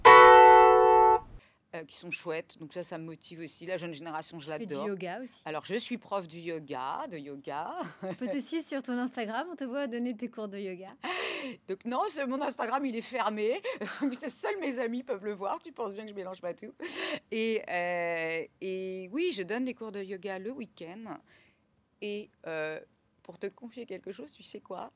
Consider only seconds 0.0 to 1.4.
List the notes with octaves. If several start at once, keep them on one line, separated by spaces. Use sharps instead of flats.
F#4 A4 B4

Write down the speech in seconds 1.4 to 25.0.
euh, qui sont chouettes. Donc ça, ça me motive aussi. La jeune génération, je l'adore. du yoga aussi. Alors, je suis prof du yoga, de yoga. On peut te suivre sur ton Instagram, on te voit donner tes cours de yoga. Donc non, mon Instagram, il est fermé. Seuls mes amis peuvent le voir. Tu penses bien que je mélange pas tout. Et, euh, et oui, je donne des cours de yoga le week-end. Et euh, pour te confier quelque chose, tu sais quoi?